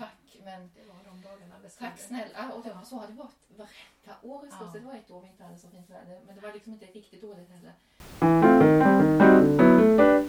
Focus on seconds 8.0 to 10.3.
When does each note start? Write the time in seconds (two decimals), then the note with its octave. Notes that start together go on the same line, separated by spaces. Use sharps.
8.22 E3
8.41 A3 C4 F4
8.60 D#3
8.80 G3 C4
8.99 D#3
9.20 G3 C4 D#4 F#4
9.39 D3
9.59 F#3 B3 E4
9.78 A3
9.98 D4 G4 B4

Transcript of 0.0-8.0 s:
Tack men Det var de dagarna Tack snälla. Och det var, så har det varit varenda år i stort sett. Det var ett år vi inte hade så fint väder. Men det var liksom inte riktigt dåligt heller.